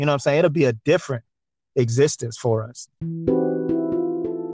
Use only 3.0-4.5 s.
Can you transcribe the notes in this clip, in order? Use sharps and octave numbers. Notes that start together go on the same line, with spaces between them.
E3
C4 D#4 F#4 G4 B4
E4
F4
A4